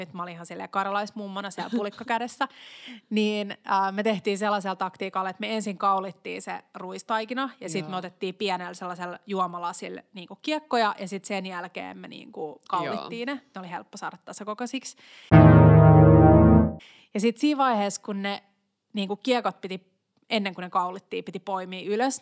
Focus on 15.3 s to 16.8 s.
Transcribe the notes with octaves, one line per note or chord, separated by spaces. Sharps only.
E2 A2 D#3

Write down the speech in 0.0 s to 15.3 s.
nyt mä olin ihan silleen karalaismummona siellä pulikka kädessä. Niin äh, me tehtiin sellaisella taktiikalla, että me ensin kaulittiin se ruistaikina ja sitten me Joo. otettiin pienellä sellaisella juomalasilla niinku kiekkoja ja sitten sen jälkeen me niinku kaulittiin ne. Ne oli helppo saada tasakokoisiksi.